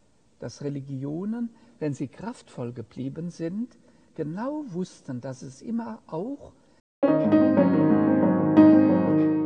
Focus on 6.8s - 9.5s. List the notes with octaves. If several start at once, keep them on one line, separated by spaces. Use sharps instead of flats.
C#4
D#3 D#4
G#2
D#4
C4
F#3 C#4
D#3
G#2
C4
F#3
D#3
G#2 D#4
C4
F#3
D#3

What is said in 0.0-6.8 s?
dass Religionen, wenn sie kraftvoll geblieben sind, genau wussten, dass es immer auch